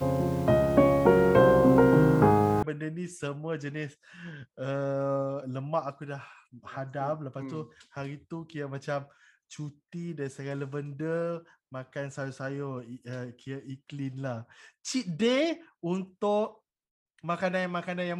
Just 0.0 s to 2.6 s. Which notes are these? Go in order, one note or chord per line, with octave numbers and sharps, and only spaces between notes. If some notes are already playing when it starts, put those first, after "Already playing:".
Already playing: F2 C#3 C5
F3
C#2 D#5
C#3 C#5
F#3 A#4
C2 C5
C3
A#4
D#3
G#2 G#4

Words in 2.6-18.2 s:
benda ni semua jenis uh, lemak aku dah hadam. Lepas tu hari tu kira macam cuti dari segala benda makan sayur-sayur uh, kira iklim lah. Cheat day untuk makanan-makanan yang